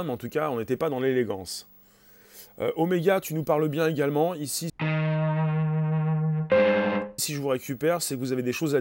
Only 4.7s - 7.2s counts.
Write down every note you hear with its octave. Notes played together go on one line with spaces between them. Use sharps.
D#3
G2 G#3 C5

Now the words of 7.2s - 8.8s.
si je vous récupère, c'est que vous avez des choses à